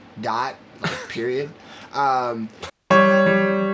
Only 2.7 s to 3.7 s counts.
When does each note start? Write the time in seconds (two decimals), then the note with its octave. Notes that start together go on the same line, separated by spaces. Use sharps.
2.90 G3 C#5
3.26 G3